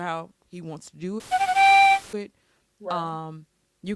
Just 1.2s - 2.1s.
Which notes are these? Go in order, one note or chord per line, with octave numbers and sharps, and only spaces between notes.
F#5
G5
F#5
G5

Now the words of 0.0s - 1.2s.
how he wants to do